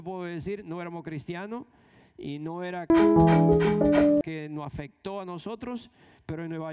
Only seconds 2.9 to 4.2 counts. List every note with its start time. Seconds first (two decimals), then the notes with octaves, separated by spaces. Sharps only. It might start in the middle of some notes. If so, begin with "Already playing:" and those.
Already playing: E4
2.99 G#3
3.16 E3
3.32 D4
3.49 G#4
3.65 G#3
3.81 D4
3.98 D4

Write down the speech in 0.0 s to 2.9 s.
puedo decir, no éramos cristianos y no era